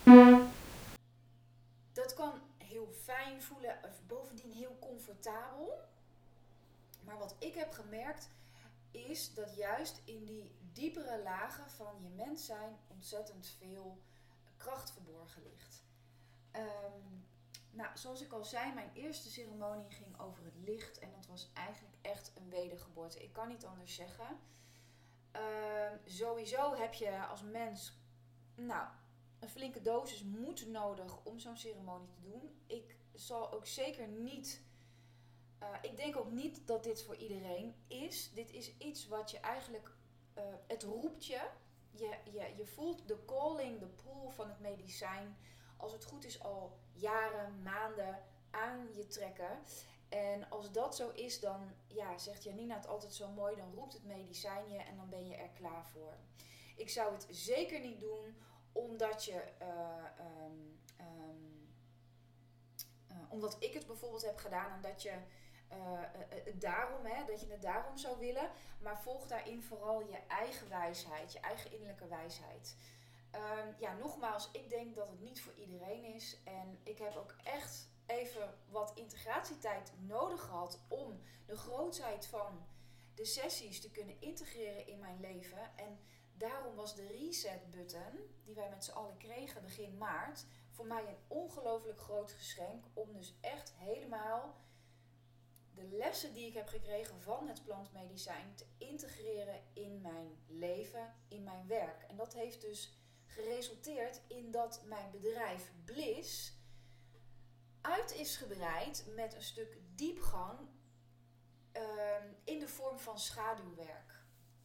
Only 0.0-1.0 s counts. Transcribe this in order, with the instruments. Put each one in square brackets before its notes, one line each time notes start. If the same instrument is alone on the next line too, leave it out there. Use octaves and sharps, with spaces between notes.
[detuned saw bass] B3